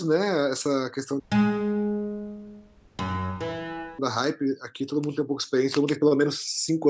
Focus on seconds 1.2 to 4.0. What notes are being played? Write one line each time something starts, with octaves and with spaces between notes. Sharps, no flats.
G#3
F#2
E3